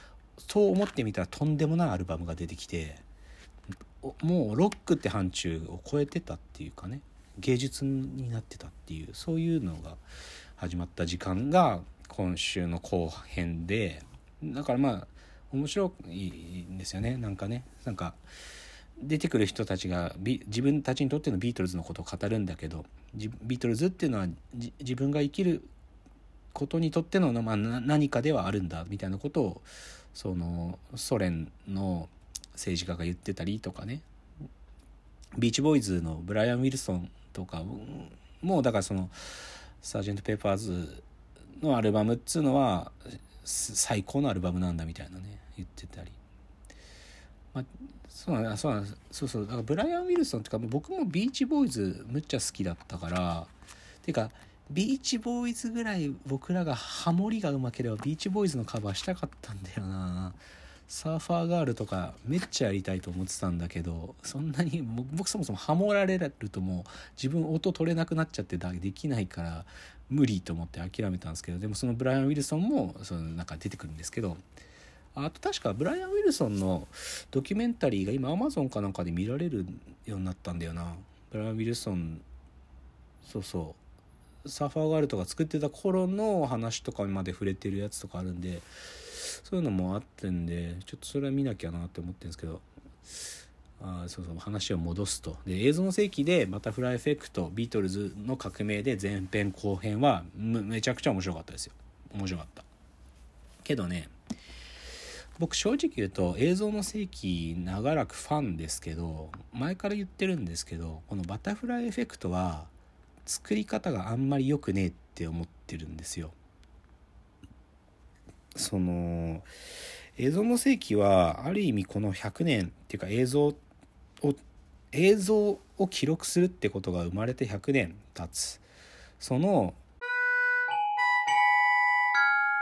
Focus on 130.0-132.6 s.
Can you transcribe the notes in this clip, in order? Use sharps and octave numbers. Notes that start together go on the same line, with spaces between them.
B4
G#5 A5 F#7
B5
G#5 B5 C#7 F#7
F6 G#6 C#7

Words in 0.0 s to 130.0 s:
そう思ってみたらとんでもないアルバムが出てきてもうロックって範疇を超えてたっていうかね。芸術になってたっていうそういうのが始まった時間が今週の後編でだからまあ面白いんですよね。なんかねなんか出てくる人たちが自分たちにとってのビートルズのことを語るんだけどビートルズっていうのは自分が生きることにとっての、まあ、何かではあるんだみたいなことをそのソ連の政治家が言ってたりとかね。ビーチボーイズのブライアン・ウィルソンとかもだからそのサージェント・ペーパーズのアルバムっつうのは最高のアルバムなんだみたいなね言ってたり。まあ、そうなんだそうなんそうそう。だからブライアン・ウィルソンっていうか僕もビーチボーイズむっちゃ好きだったからていうかビーチボーイズぐらい僕らがハモリがうまければビーチボーイズのカバーしたかったんだよな。サーファーガールとかめっちゃやりたいと思ってたんだけどそんなに僕そもそもハモられるともう自分音取れなくなっちゃってできないから無理と思って諦めたんですけどでもそのブライアン・ウィルソンもそのなんか出てくるんですけどあと確かブライアン・ウィルソンのドキュメンタリーが今アマゾンかなんかで見られるようになったんだよな。ブライアン・ウィルソンそうそう。サーファーガールとか作ってた頃の話とかまで触れてるやつとかあるんでそういうのもあってんでちょっとそれは見なきゃなって思ってるんですけどあそうそう話を戻すと。で映像の世紀でバタフライエフェクトビートルズの革命で前編後編はめちゃくちゃ面白かったですよ。面白かった。けどね僕正直言うと映像の世紀長らくファンですけど前から言ってるんですけどこのバタフライエフェクトは作り方があんまり良くねえって思ってるんですよ。その 映像の世紀はある意味この100年っていうか映像を 映像を記録するってことが生まれて100年経つ。その